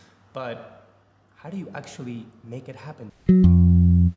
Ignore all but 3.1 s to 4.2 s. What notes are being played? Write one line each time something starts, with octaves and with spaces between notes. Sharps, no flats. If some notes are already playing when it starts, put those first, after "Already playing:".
F#3
F2